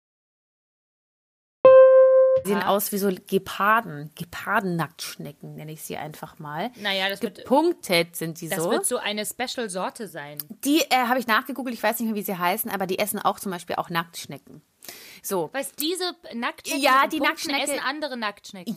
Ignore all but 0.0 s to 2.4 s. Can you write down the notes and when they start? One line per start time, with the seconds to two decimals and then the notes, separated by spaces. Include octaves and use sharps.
1.65 C5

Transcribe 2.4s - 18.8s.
sehen aus wie so Geparden. Geparden-Nacktschnecken, nenne ich sie einfach mal. Naja, das wird- Gepunktet sind die Das so. wird so eine Special-Sorte sein. Die äh, habe ich nachgegoogelt, ich weiß nicht mehr, wie sie heißen, aber die essen auch zum Beispiel auch Nacktschnecken. So, Weißt diese Nacktschnecken Ja, die den Punkten Nacktschnecke- essen andere Nacktschnecken.